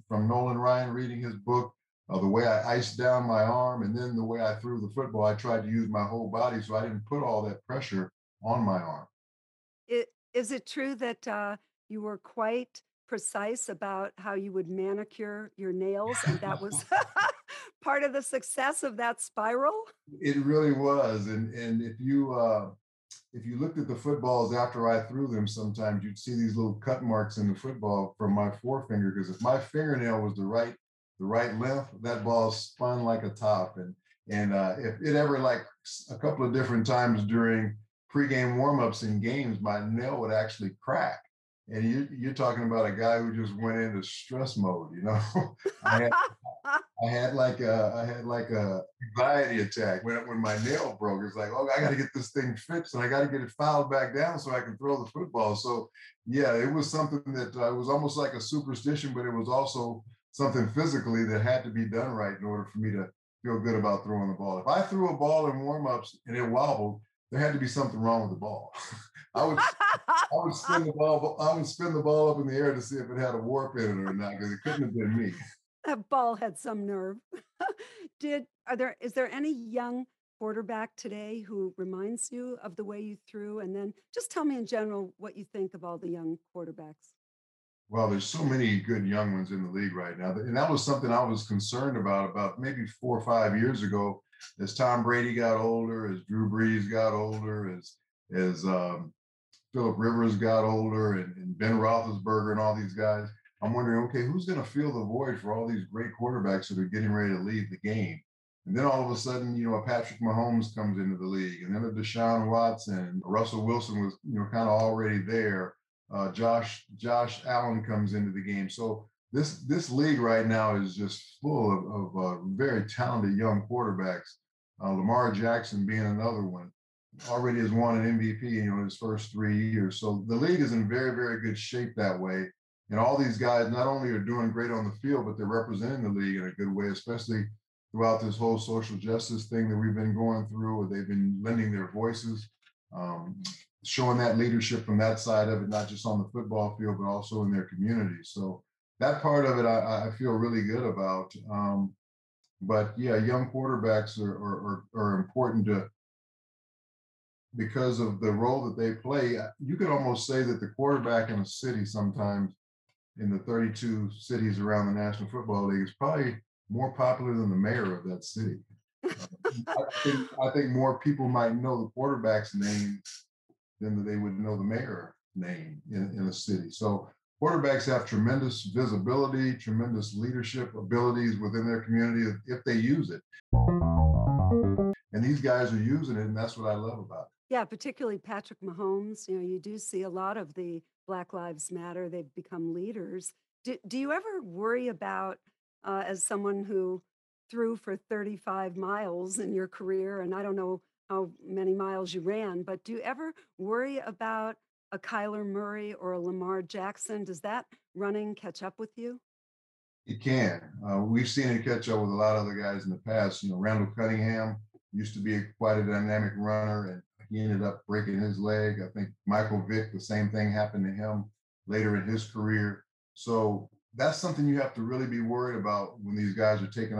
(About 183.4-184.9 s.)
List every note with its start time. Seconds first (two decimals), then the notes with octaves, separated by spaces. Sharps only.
183.53 A#1
183.68 F3
183.81 E2
183.97 D#2
184.14 A1
184.27 C#3
184.39 F#2
184.51 A#3
184.63 G2
184.78 G3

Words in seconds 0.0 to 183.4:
from Nolan Ryan reading his book. Uh, the way I iced down my arm and then the way I threw the football, I tried to use my whole body so I didn't put all that pressure on my arm. It, is it true that uh, you were quite precise about how you would manicure your nails and that was part of the success of that spiral it really was and and if you uh if you looked at the footballs after I threw them, sometimes you'd see these little cut marks in the football from my forefinger. Because if my fingernail was the right the right length, that ball spun like a top. And and uh, if it ever like a couple of different times during pregame warmups and games, my nail would actually crack and you, you're talking about a guy who just went into stress mode. You know, I, had, I had like a I had like a anxiety attack when when my nail broke. It's like, oh, I got to get this thing fixed, and I got to get it filed back down so I can throw the football. So yeah, it was something that uh, was almost like a superstition, but it was also something physically that had to be done right in order for me to feel good about throwing the ball. If I threw a ball in warmups and it wobbled, there had to be something wrong with the ball. I would I would spin the ball I would spin the ball up in the air to see if it had a warp in it or not because it couldn't have been me. That ball had some nerve. did are there is there any young quarterback today who reminds you of the way you threw? And then just tell me in general what you think of all the young quarterbacks. Well, there's so many good young ones in the league right now. And that was something I was concerned about about maybe four or five years ago. As Tom Brady got older, as Drew Brees got older, as as um, Philip Rivers got older, and, and Ben Roethlisberger and all these guys, I'm wondering, okay, who's going to fill the void for all these great quarterbacks that are getting ready to leave the game? And then all of a sudden, you know, a Patrick Mahomes comes into the league, and then a Deshaun Watson, Russell Wilson was, you know, kind of already there. Uh, Josh Josh Allen comes into the game. So this this league right now is just full of, of uh, very talented young quarterbacks. Uh, Lamar Jackson being another one, already has won an MVP, you know, in his first three years. So the league is in very very good shape that way. And all these guys not only are doing great on the field, but they're representing the league in a good way, especially throughout this whole social justice thing that we've been going through, where they've been lending their voices, um, showing that leadership from that side of it, not just on the football field, but also in their communities. So that part of it, I, I feel really good about. Um, but yeah, young quarterbacks are, are, are, important to because of the role that they play. You could almost say that the quarterback in a city sometimes in the 32 cities around the National Football League is probably more popular than the mayor of that city. I, think, I think more people might know the quarterback's name than they would know the mayor name in, in a city. So quarterbacks have tremendous visibility, tremendous leadership abilities within their community if they use it.